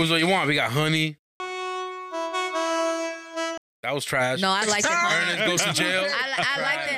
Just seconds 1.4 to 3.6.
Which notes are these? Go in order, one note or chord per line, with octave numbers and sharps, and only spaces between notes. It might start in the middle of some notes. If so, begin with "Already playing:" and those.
Already playing: F#4
E4
F#4
E4
E4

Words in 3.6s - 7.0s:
That was trash. No, I like it. Ernest goes to jail. I, I like Trash.